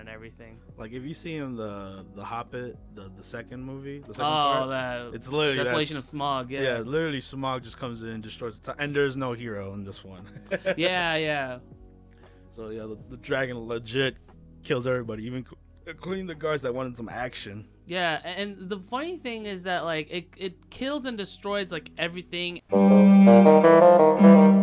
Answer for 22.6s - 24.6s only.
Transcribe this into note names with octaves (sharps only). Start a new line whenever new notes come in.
G2 G3
G#2
A#2
D#3
E3
F3
D#3
G3
E3
D#3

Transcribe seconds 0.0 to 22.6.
and everything. Like if you see in the the Hobbit, the the second movie, the second Oh, part, that it's literally desolation of Smaug. yeah. Yeah, literally Smaug just comes in, and destroys the town, and there's no hero in this one. yeah, yeah. So yeah, the, the dragon legit kills everybody, even including the guards that wanted some action. Yeah, and the funny thing is that like it, it kills and destroys like everything